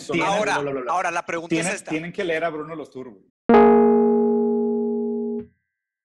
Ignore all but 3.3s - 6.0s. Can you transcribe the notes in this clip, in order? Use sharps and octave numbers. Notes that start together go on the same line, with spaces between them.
A#3 G#4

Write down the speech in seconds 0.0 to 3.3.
ahora, ahora, la pregunta es esta. Tienen que leer a Bruno Los Turbos.